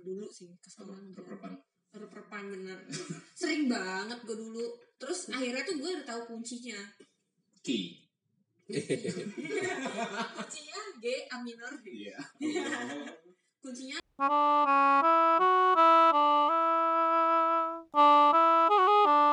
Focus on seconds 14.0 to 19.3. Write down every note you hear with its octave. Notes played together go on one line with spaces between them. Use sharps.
C#4
D4
C#4
E4
F#4
E4
D4
E4
D4
E4
G#4
F#4
G#4
D4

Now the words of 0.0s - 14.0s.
dulu sih kesalahan rep-repan? Rep-repan bener. Sering banget gue dulu. Terus akhirnya tuh gue udah tahu kuncinya. Key kuncinya G A minor. Iya. Kuncinya